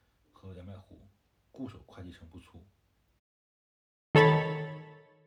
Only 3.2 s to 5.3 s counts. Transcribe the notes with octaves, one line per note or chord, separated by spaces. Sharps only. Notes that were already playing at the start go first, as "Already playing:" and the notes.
D#3 A4 C#5 B5 A6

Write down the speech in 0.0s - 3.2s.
和严白虎固守会稽城不出。